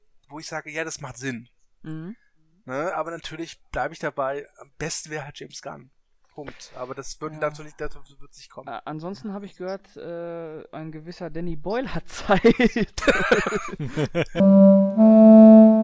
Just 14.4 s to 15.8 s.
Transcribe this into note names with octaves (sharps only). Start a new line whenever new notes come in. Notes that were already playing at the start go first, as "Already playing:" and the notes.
Already playing: G3
A3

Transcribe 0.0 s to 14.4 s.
wo ich sage, ja, das macht Sinn. Mhm. Ne? Aber natürlich bleibe ich dabei, am besten wäre halt James Gunn. Punkt. Aber das wird Ja. natürlich, dazu wird sich kommen. Äh, ansonsten habe ich gehört, äh, ein gewisser Danny Boyle hat Zeit.